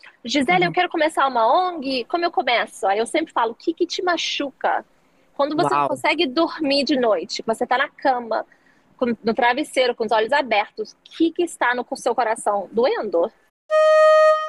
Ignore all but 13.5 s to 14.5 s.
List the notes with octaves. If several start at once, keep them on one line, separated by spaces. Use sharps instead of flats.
D#5